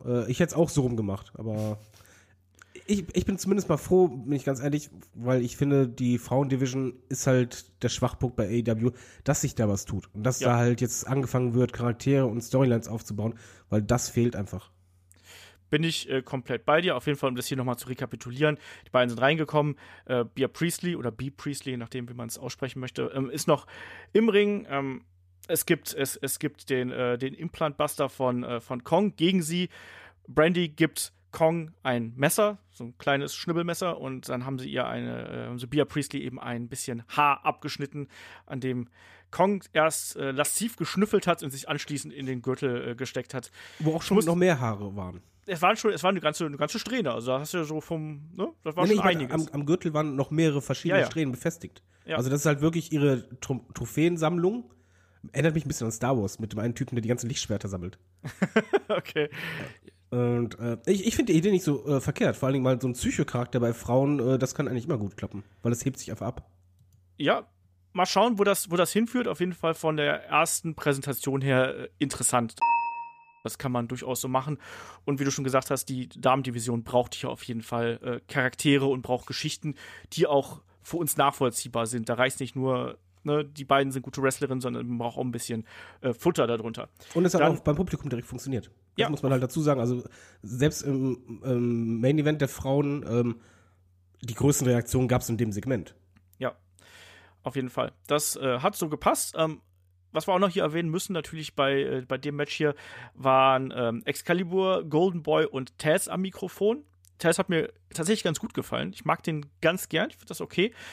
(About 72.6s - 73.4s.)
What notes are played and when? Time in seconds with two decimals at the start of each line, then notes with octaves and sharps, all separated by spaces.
72.61 A#5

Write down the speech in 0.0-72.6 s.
Äh, ich hätte es auch so rumgemacht, aber ich, ich bin zumindest mal froh, bin ich ganz ehrlich, weil ich finde, die Frauendivision ist halt der Schwachpunkt bei AEW, dass sich da was tut. Und dass ja. da halt jetzt angefangen wird, Charaktere und Storylines aufzubauen, weil das fehlt einfach. bin ich äh, komplett bei dir. Auf jeden Fall, um das hier nochmal zu rekapitulieren. Die beiden sind reingekommen. Äh, Bia Priestley oder B. Priestley, je nachdem, wie man es aussprechen möchte, ähm, ist noch im Ring. Ähm, es gibt, es, es gibt den, äh, den Implantbuster von, äh, von Kong gegen sie. Brandy gibt Kong ein Messer, so ein kleines Schnibbelmesser, und dann haben sie ihr eine, äh, so Bia Priestley eben ein bisschen Haar abgeschnitten, an dem Kong erst äh, lasziv geschnüffelt hat und sich anschließend in den Gürtel äh, gesteckt hat. Wo auch schon noch mehr Haare waren. Es waren schon, es war eine ganze, eine ganze Strähne. Also da hast du ja so vom, ne, das war Nee, nee, schon meine, einiges. am, am Gürtel waren noch mehrere verschiedene Ja, ja. Strähnen befestigt. Ja. Also das ist halt wirklich ihre Tro Trophäensammlung. Erinnert mich ein bisschen an Star Wars mit dem einen Typen, der die ganzen Lichtschwerter sammelt. okay. Und äh, ich, ich finde die Idee nicht so äh, verkehrt. Vor allen Dingen mal so ein Psychocharakter bei Frauen, äh, das kann eigentlich immer gut klappen, weil es hebt sich einfach ab. ja, mal schauen, wo das, wo das hinführt. Auf jeden Fall von der ersten Präsentation her äh, interessant.